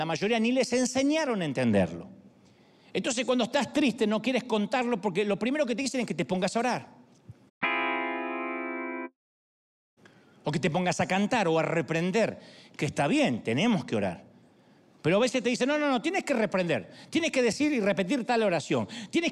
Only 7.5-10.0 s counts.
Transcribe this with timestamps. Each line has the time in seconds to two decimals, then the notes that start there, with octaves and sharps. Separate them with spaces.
7.63 C4 E4 F4 G#4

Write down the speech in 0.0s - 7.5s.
la mayoría, ni les enseñaron a entenderlo. Entonces cuando estás triste no quieres contarlo porque lo primero que te dicen es que te pongas a orar.